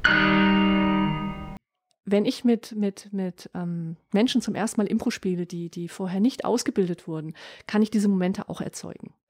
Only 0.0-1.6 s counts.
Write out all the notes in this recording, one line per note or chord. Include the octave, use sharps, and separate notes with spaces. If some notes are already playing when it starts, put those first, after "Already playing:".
D#3 G3 D#4 F#6